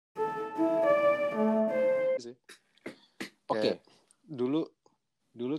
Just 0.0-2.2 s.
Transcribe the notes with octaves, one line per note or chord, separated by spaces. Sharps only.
A4
E4
D5
A3
C5